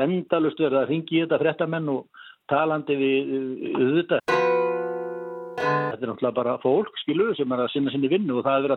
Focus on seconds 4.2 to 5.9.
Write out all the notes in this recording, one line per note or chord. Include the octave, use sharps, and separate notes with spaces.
F3 B3 F#4 B4
D3 G#3 B3